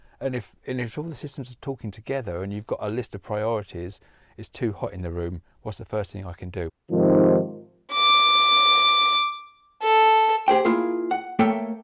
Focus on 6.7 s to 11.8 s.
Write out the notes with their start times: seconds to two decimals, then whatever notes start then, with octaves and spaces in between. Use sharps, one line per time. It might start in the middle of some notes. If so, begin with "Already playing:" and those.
6.90 G#2 C3 D#3 F3
7.93 D6
9.83 A4
10.48 G4 G#4 C5 G5
10.65 A#3 E4 F4 G#4
11.11 F#5
11.39 A3 A#3 A4 C#5 E5 G5